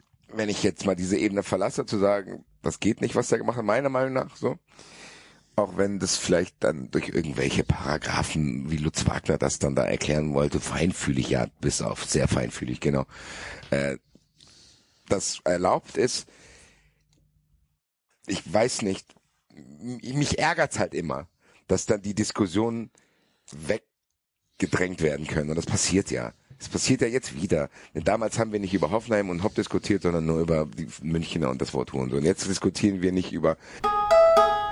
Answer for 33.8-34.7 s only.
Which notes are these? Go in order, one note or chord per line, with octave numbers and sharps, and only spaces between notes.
G#4
E5
G#4